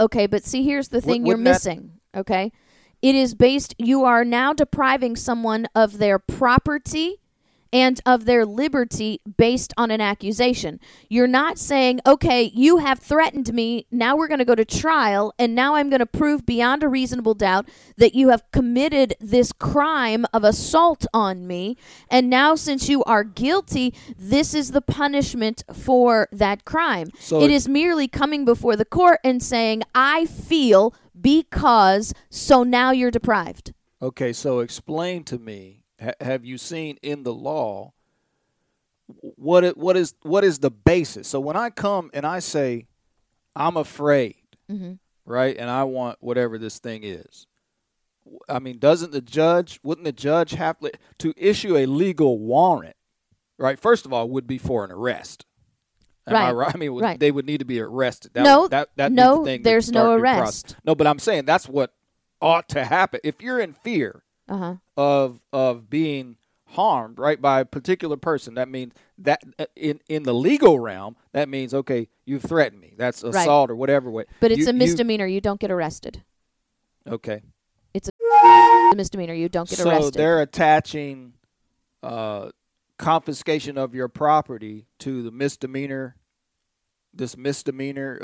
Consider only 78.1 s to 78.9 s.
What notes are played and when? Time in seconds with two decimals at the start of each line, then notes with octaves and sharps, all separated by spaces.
78.22 A#4
78.31 G#5
78.42 F4 A#5
78.62 F4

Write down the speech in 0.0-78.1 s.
Okay, but see, here's the thing you're missing. That... Okay, it is based. You are now depriving someone of their property and of their liberty based on an accusation. You're not saying, okay, you have threatened me. Now we're going to go to trial, and now I'm going to prove beyond a reasonable doubt that you have committed this crime of assault on me. And now, since you are guilty, this is the punishment for that crime. So it is merely coming before the court and saying, I feel because, so now you're deprived. Okay, so explain to me ha- have you seen in the law what it, what is what is the basis? So when I come and I say I'm afraid, mm-hmm. right, and I want whatever this thing is, I mean, doesn't the judge wouldn't the judge have to issue a legal warrant? Right. First of all, would be for an arrest. Am right. I right? I mean, right. they would need to be arrested. That, no, that, that no, the there's no arrest. No, but I'm saying that's what ought to happen. If you're in fear, uh-huh. of of being harmed, right, by a particular person, that means that uh, in in the legal realm, that means okay, you threatened me. That's assault or whatever way. But it's You- a misdemeanor. You, don't get arrested. okay. It's